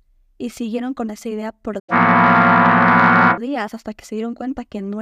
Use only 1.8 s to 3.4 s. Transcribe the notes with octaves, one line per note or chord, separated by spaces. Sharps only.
A2 F3 F#3 A#3 B3